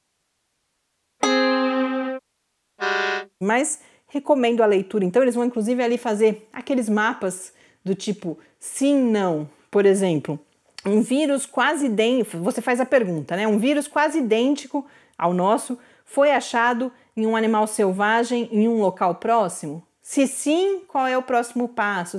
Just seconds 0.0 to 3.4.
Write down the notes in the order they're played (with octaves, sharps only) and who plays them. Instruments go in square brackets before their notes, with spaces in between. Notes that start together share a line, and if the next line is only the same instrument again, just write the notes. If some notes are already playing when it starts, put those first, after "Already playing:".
[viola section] C4 [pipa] G#4
[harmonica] G3 G#3 F#4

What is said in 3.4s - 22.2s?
Mas Recomendo a leitura, então eles vão inclusive ali fazer aqueles mapas do tipo sim, não. Por exemplo, um vírus quase idêntico, você faz a pergunta, né? Um vírus quase idêntico ao nosso foi achado em um animal selvagem em um local próximo? Se sim, qual é o próximo passo?